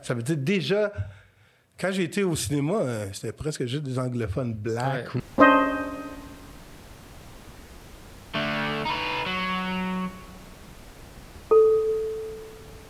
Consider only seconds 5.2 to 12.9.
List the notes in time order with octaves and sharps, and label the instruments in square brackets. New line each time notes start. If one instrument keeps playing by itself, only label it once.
[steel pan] C#4 D4 C5 D#5
[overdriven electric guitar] D3 A3
D#4 B4
F#3
[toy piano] A4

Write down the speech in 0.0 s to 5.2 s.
Ça veut dire déjà, quand j'ai été au cinéma, euh, c'était presque juste des anglophones blacks Ouais.